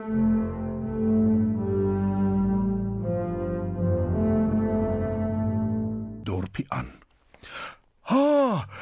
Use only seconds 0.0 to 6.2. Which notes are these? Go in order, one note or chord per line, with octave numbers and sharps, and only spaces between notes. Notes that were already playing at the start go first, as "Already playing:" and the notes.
Already playing: A3
F1 F2 C3
A1 G2 A3
G1 G2 G3
A1 A2
G1 G2 F3
G1 F2 C3 F3
A3
G1 F2 C3 A3
A1 G2